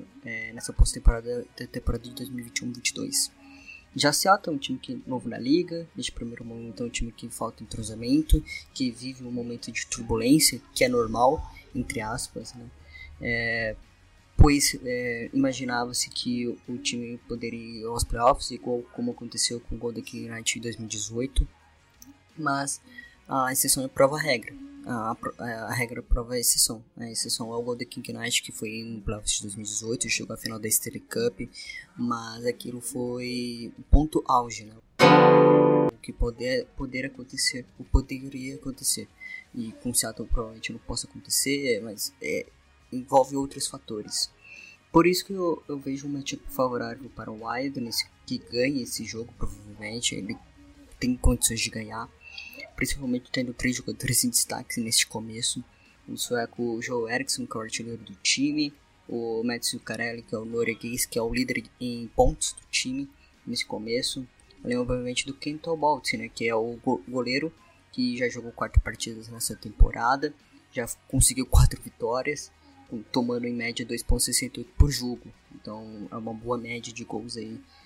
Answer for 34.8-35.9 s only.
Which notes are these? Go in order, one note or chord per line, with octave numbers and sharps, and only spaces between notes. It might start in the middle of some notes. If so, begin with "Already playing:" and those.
D3 F3 G3 B3 F4 F#4